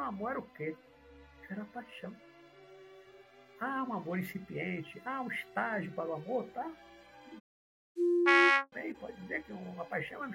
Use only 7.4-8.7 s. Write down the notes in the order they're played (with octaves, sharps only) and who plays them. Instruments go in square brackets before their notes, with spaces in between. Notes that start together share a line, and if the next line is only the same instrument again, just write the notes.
[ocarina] F4
[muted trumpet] C#4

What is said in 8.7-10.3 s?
bem, pode dizer que uma paixão é um